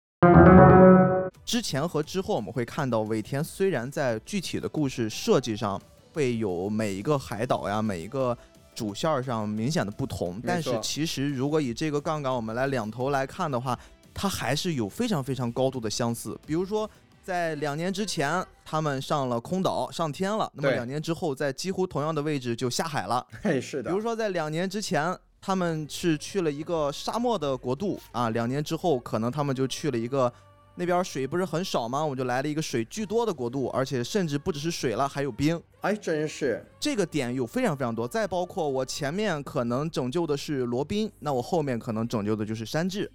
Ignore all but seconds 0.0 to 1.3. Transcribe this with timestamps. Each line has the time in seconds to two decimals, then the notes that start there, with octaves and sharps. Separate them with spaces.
0.23 F3
0.34 E2
0.46 F#3
0.58 C#3
0.70 F#3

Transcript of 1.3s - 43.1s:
之前和之后，我们会看到尾田虽然在具体的故事设计上会有每一个海岛呀、每一个主线上明显的不同，但是其实如果以这个杠杆我们来两头来看的话，它还是有非常非常高度的相似。比如说，在两年之前他们上了空岛上天了，那么两年之后在几乎同样的位置就下海了。嘿，是的。比如说在两年之前他们是去了一个沙漠的国度啊，两年之后可能他们就去了一个。那边水不是很少吗？我就来了一个水巨多的国度，而且甚至不只是水了，还有冰。哎，真是这个点有非常非常多。再包括我前面可能拯救的是罗宾，那我后面可能拯救的就是山治。